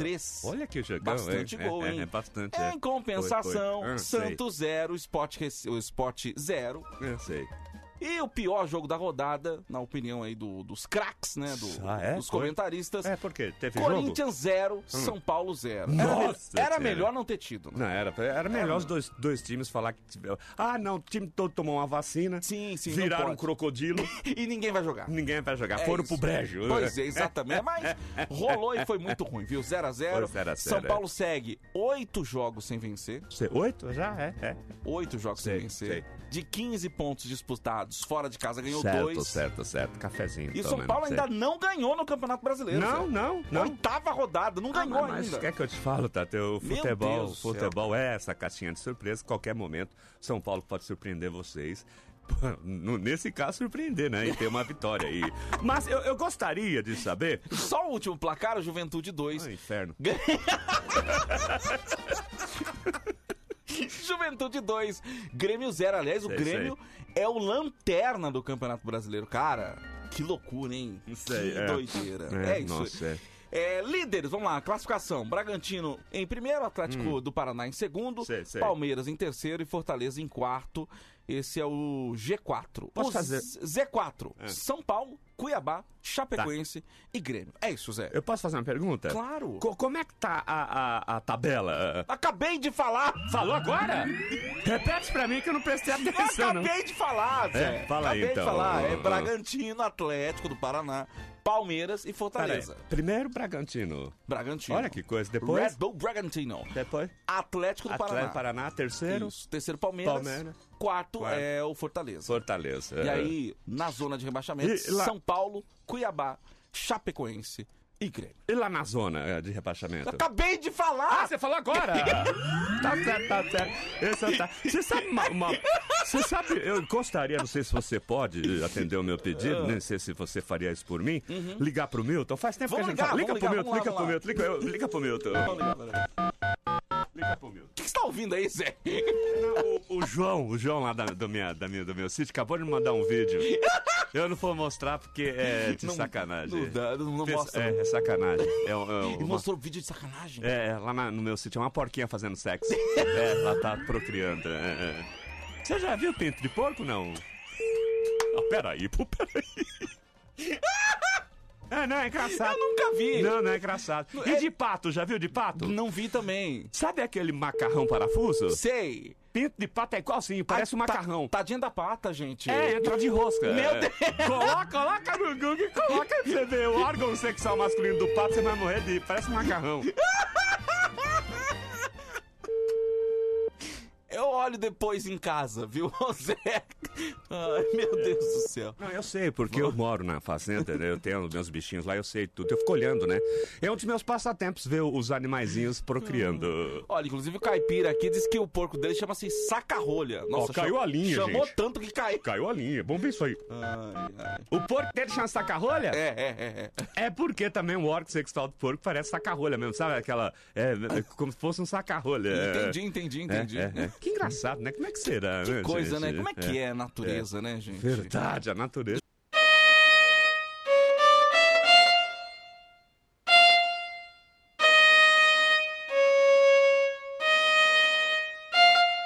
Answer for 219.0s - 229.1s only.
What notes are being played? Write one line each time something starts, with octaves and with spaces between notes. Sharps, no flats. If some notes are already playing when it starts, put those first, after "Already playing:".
D#5
C#5
D5
E5
F5
F5
D#5
C#5
D#5
F5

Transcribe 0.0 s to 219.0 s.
3. Olha que jogão, Bastante hein? gol, É, hein? é, é bastante, é. Em compensação, Foi, foi. Ah. Santos 0, Sport, o Sport 0. Eu sei. E o pior jogo da rodada, na opinião aí do- dos craques, né? do- Ah, é? Dos comentaristas. É, por quê? Teve? Corinthians 0, São Paulo 0. Era, Nossa, era melhor não ter tido. né? Não, era, era melhor os dois, dois times falar que. Ah, não, o time todo tomou uma vacina. Sim, sim, Viraram um crocodilo. E ninguém vai jogar. ninguém vai jogar. É Foram isso. pro brejo. Pois é, exatamente. Mas rolou e foi muito ruim, viu? 0 a 0 Foi 0 a 0, São é. Paulo segue oito jogos sem vencer. Oito? Já é, é. Oito jogos Sei, sem vencer. sei. De 15 pontos disputados, fora de casa ganhou certo, dois. certo, certo. Cafezinho. E o São Paulo ainda não ganhou no Campeonato Brasileiro. Não, não, não. Oitava rodada, não Ah, ganhou mas ainda. quer que eu te falo, Tati? O futebol, Deus céu. futebol é essa caixinha de surpresa. Qualquer momento, São Paulo pode surpreender vocês. Nesse caso, surpreender, né? E ter uma vitória aí. Mas eu, eu gostaria de saber. Só o último placar, o Juventude 2. Ah, inferno. Juventude 2, Grêmio 0. Aliás, o Sei, Grêmio é o lanterna do Campeonato Brasileiro. Cara, que loucura, hein? Sei, que é. doideira. É, É, isso. nossa, é. É, líderes, vamos lá, classificação. Bragantino em primeiro, Atlético do Paraná em segundo, Hum. Sei, sei. Palmeiras em terceiro e Fortaleza em quarto. Esse é o G4. Posso o fazer- Z- Z4, São Paulo, Cuiabá, Chapecoense e Grêmio. É isso, Zé. Eu posso fazer uma pergunta? Claro. Co- como é que tá a, a, a tabela? Acabei de falar! Falou agora? Repete pra mim que eu não prestei Eu atenção, não. acabei de falar, Zé. É, fala aí, acabei então. de falar. É Ah. Bragantino, Atlético do Paraná, Palmeiras e Peraí. Fortaleza. Primeiro, Bragantino. Bragantino. Olha que coisa. Depois. Red Bull Bragantino. Depois. Atlético do Atlético Paraná. Paraná, terceiro. Isso. Terceiro, Palmeiras. Palmeiras. Quarto, Quarto. é o Fortaleza. Fortaleza. E é. aí, na zona de rebaixamento, lá- São Paulo, Cuiabá, Chapecoense e Grêmio. E lá na zona é, de rebaixamento? Acabei de falar! Ah, você falou agora! tá certo, tá certo. Esse tá. Você sabe uma, uma- Você sabe, eu gostaria, não sei se você pode atender o meu pedido, nem sei se você faria isso por mim, ligar pro Milton. Faz tempo Vamos que a gente ligar, fala. Liga pro ligar, Milton, liga lá, pro Milton, liga, eu- liga pro Milton. Liga pro Milton. O que você tá ouvindo aí, Zé? O, o João, o João lá da, do, minha, da minha, do meu sítio, acabou de me mandar um vídeo. Eu não vou mostrar porque é de Não- sacanagem. não dá, não- não Pensa- mostra. É, é sacanagem. É, é Ele uma- mostrou vídeo de sacanagem. É, é, lá na- no meu sítio é uma porquinha fazendo sexo. é, ela tá procriando. é, é. Você já viu pinto de porco, não? Ah, peraí, pô, peraí. É, não, é engraçado. Eu nunca vi. Não, não é engraçado. E É- de pato, já viu de pato? Não vi também. Sabe aquele macarrão parafuso? Sei. Pinto de pato é igualzinho, parece um tá- macarrão. Tadinha da pata, gente. É, entra de rosca. Meu É. Deus. Coloca, coloca no Google e coloca você ver o órgão sexual masculino do pato, você vai morrer de. Parece um macarrão. Eu olho depois em casa, viu, Zé? Ai, meu Deus do céu. Não, eu sei, porque eu moro na fazenda, né? Eu tenho meus bichinhos lá, eu sei tudo. Eu fico olhando, né? É um dos meus passatempos ver os animaizinhos procriando. Olha, inclusive o caipira aqui diz que o porco dele chama-se saca-rolha. Nossa, caiu a linha, Chamou gente. tanto que caiu. Caiu a linha, vamos ver isso aí. Ai, ai. O porco dele chama saca-rolha? É, é, é, é. É porque também o órgão sexual do porco parece saca-rolha mesmo, sabe? Aquela. É, é como se fosse um saca-rolha. É, Entendi, entendi, entendi. É, é, é. Que engraçado, né? Como é que será, Que né? coisa, gente? né? Como é que é a natureza, né, gente? Verdade, a natureza.